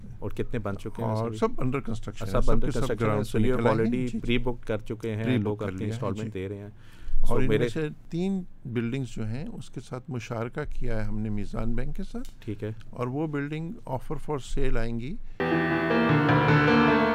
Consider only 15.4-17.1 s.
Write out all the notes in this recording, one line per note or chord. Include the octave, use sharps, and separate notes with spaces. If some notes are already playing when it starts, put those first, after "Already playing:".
Already playing: E2 G4
E3
E3
A#3
D3
D2
D3 A4
A#3
A3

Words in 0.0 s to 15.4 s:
اور کتنے بن چکے ہیں اور سب انڈر اچھا، کنسٹرکشن سب under construction already pre book کر چکے ہیں لوگ اپنی انسٹالمنٹ جی۔ دے رہے ہیں اور میرے سے تین بلڈنگس جو ہیں اس کے ساتھ مشارکہ کیا ہے ہم نے میزان بینک کے ساتھ ٹھیک ہے اور وہ بلڈنگ آفر فار سیل آئیں گی